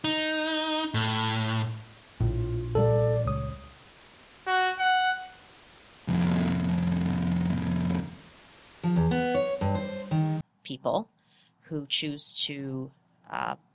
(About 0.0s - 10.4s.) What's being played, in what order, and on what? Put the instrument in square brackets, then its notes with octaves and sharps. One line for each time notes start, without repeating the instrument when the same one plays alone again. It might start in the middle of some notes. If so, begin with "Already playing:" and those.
[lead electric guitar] D#4
A2
[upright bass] A#1 [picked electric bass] A2 [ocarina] F4
[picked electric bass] C2 A#2 G3 [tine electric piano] A4 [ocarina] D5
[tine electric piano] C#2 D#6 [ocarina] C#5
[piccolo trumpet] F#4
F#5
[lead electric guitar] C2 F2
[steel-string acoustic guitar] F3
E2
B3
C#5
G2
C5
D#3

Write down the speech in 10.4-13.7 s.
people who choose to uh,